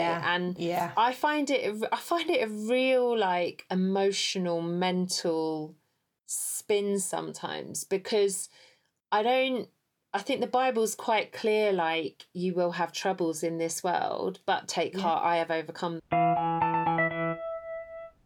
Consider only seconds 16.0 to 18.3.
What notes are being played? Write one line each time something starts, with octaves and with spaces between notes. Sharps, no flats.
E3 F5
E3 G#5
E3 A5
A5
E3 G#5
E5
E3 E5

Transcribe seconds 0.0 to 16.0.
Yeah. and Yeah. I find it I find it a real like emotional mental spin sometimes because I don't I think the Bible's quite clear like you will have troubles in this world but take heart I have overcome